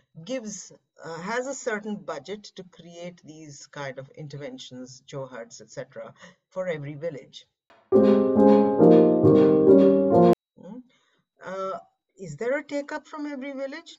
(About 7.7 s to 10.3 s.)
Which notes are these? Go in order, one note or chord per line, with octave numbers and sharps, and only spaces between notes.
G#3 C4 G4
G#3 C#4 G#4 C5
F3 A#3 D#4 G4 A#4
D#3 G3 C4 G4 A#4
G3 C#4 G4 C#5
F3 A#3 F4